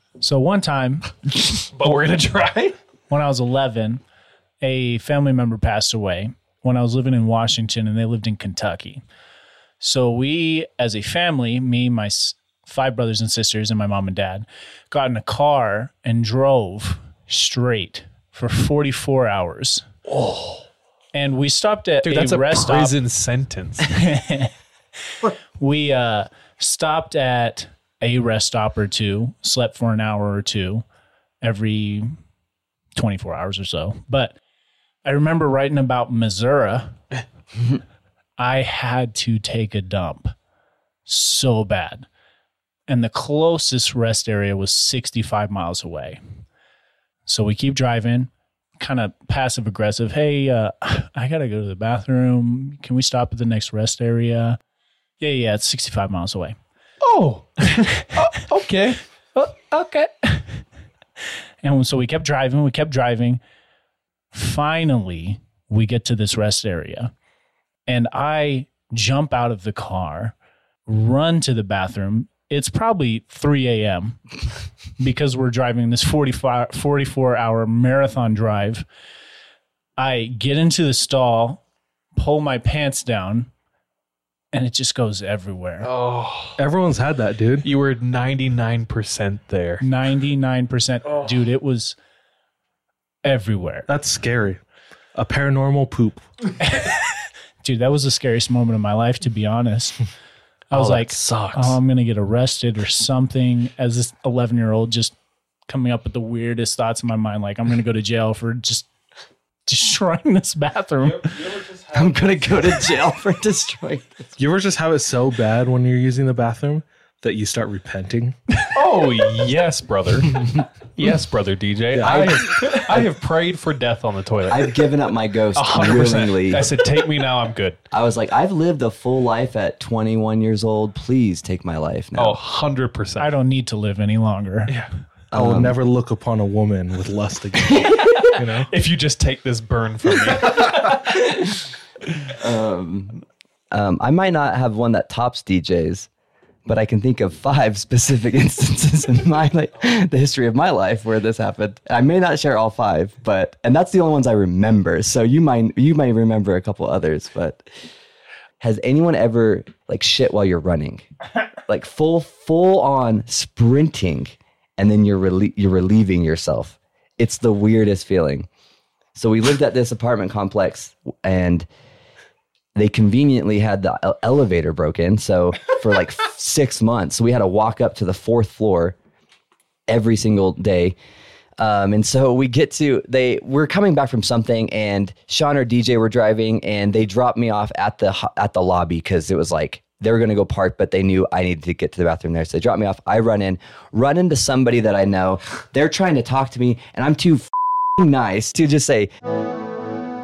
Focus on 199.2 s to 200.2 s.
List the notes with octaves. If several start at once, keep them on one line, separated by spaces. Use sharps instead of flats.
A2 E3 B3
A3
A2 E3 B3